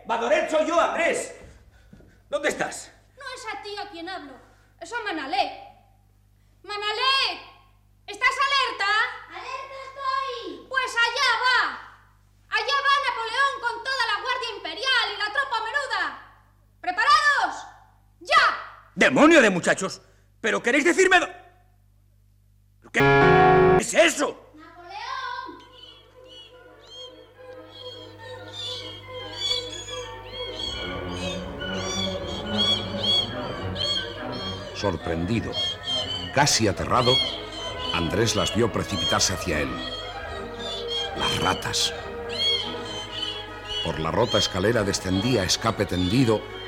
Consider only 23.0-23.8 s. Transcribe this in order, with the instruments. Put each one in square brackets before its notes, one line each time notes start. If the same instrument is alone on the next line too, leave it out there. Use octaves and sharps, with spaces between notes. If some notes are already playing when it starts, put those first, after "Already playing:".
Already playing: [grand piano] C#3
E2 F#4
F#3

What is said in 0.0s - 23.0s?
¡Madoré soy yo, Andrés! ¿Dónde estás? No es a ti a quien hablo, es a Manalé. ¡Manalé! ¿Estás alerta? ¡Alerta estoy! Pues allá va. Allá va Napoleón con toda la Guardia Imperial y la tropa menuda. ¿Preparados? ¡Ya! ¡Demonio de muchachos! ¿Pero queréis decirme... ¿Qué